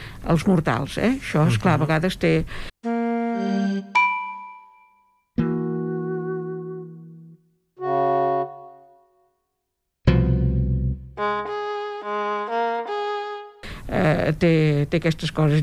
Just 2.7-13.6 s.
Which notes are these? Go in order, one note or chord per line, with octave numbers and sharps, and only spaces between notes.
A#3
G3 G6
A5 B5 D7
E3 A#3 F#4
C#3 F#4
C2 B2 F3
G#3
G#4
G#3
A#3
G#4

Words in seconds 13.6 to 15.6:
eh, té, té aquestes coses.